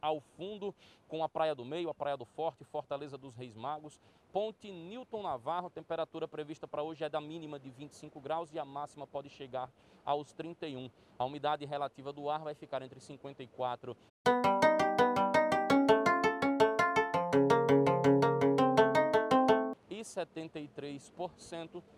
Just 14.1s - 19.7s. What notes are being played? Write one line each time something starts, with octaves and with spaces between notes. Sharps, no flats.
B3
G3
D#4
G4
B3
G3
D#4
G4
C#4
A3
F4
A4
C#4
A3
F4
A4
F3
C#3
A#3
C#3
F3
C#3
A#3
C#3
C4
A3
D#4
A3
C4
A3